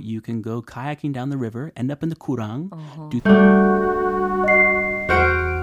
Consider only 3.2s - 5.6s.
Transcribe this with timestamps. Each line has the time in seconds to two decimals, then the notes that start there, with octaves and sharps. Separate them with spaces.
3.25 G3 A3 D4 F#4 A4 G6
4.44 D#5 C7
5.09 E2 F#4 C5 F#5 F6 D7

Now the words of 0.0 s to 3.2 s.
you can go kayaking down the river, end up in the Kurang, do